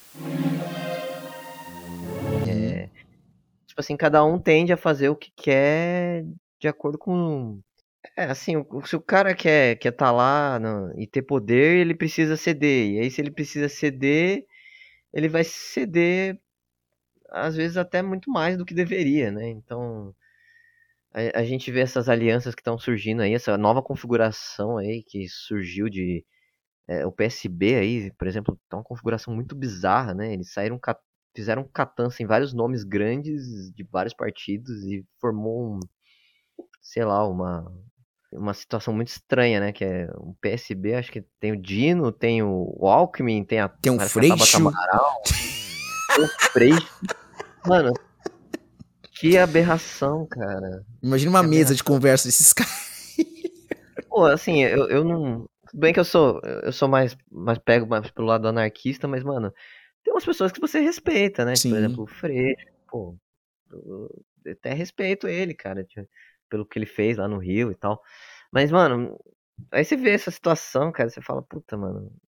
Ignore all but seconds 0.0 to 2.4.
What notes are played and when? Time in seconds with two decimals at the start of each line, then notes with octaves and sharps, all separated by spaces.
0.13 D#3 F3 C4 C#4
0.54 C5 D#5 F5 G6
1.14 A#5
1.64 F2
1.98 F2 G#2 C#3 A4 C#5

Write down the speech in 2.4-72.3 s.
Uhum. É. Tipo assim, cada um tende a fazer o que quer de acordo com é, assim, se o cara quer quer tá lá no, e ter poder, ele precisa ceder. E aí, se ele precisa ceder, ele vai ceder, às vezes, até muito mais do que deveria, né? Então, a, a gente vê essas alianças que estão surgindo aí, essa nova configuração aí que surgiu de. É, o PSB aí, por exemplo, tá uma configuração muito bizarra, né? Eles saíram, fizeram catança em vários nomes grandes de vários partidos e formou um sei lá, uma, uma situação muito estranha, né? Que é o PSB, acho que tem o Dino, tem o Alckmin, tem a. Tem um Freixo. tem o Freixo. Mano, que aberração, cara. Imagina uma que mesa aberração. de conversa desses caras. Pô, assim, eu, eu não. Tudo bem que eu sou, eu sou mais, mais pego mais pelo lado anarquista, mas, mano, tem umas pessoas que você respeita, né? Sim. Por exemplo, o Freixo, pô. Eu até respeito ele, cara. Pelo que ele fez lá no Rio e tal. Mas, mano, aí você vê essa situação, cara, você fala, puta, mano.